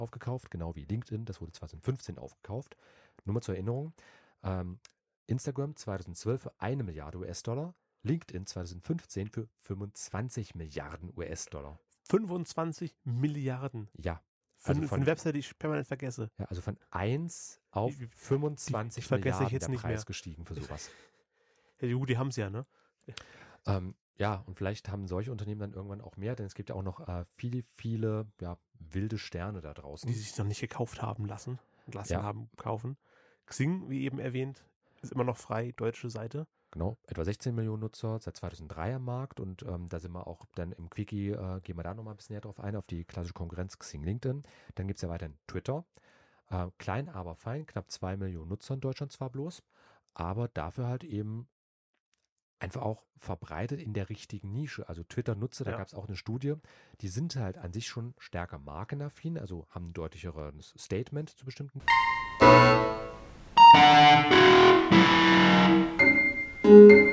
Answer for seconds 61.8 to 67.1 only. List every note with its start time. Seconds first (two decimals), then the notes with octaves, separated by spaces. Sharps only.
61.88 A#5 C6
62.41 B1 A2 B4
63.57 A#5
63.74 D3 F#5
64.31 E4 F#4
64.91 F#3 E4
65.99 C7
66.64 G#3
66.90 C7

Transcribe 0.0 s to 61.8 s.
aufgekauft, genau wie LinkedIn. Das wurde 2015 aufgekauft. Nur mal zur Erinnerung. Ähm, Instagram 2012 für eine Milliarde US-Dollar. LinkedIn 2015 für 25 Milliarden US-Dollar. 25 Milliarden. Ja, Für, Also von- eine Website, die ich permanent vergesse. Ja, also von 1 auf Die- die- 25 die vergesse ich Milliarden jetzt der nicht Preis mehr. gestiegen für sowas. Ja, die, die haben es ja, ne? ähm, ja, und vielleicht haben solche Unternehmen dann irgendwann auch mehr, denn es gibt ja auch noch äh, viele, viele ja, wilde Sterne da draußen. Die sich noch nicht gekauft haben lassen. Lassen Ja. haben kaufen. Xing, wie eben erwähnt, ist immer noch frei, deutsche Seite. Genau, etwa 16 Millionen Nutzer, seit 2003 am Markt und ähm, da sind wir auch dann im Quickie, äh, gehen wir da nochmal ein bisschen näher drauf ein, auf die klassische Konkurrenz Xing LinkedIn. Dann gibt's ja weiterhin Twitter. Äh, klein, aber fein, knapp 2 Millionen Nutzer in Deutschland zwar bloß, aber dafür halt eben einfach auch verbreitet in der richtigen Nische. Also Twitter-Nutzer, da Ja. gab's auch eine Studie, die sind halt an sich schon stärker markenaffin, also haben ein deutlicheres Statement zu bestimmten